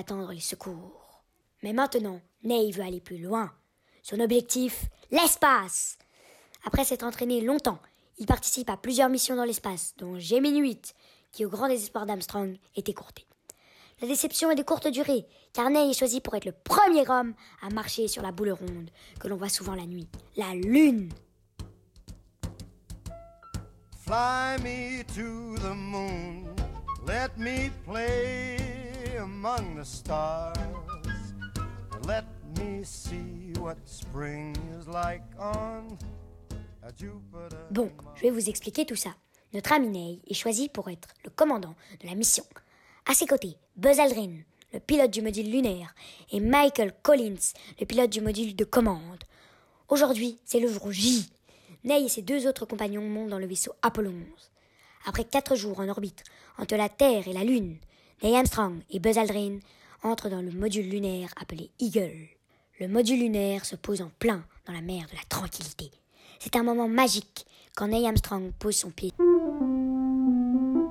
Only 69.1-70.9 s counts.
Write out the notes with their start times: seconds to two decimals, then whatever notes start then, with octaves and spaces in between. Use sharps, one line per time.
69.19 F4
69.33 E4
69.46 D4
69.60 C4
70.27 B3
70.54 C4
70.75 E4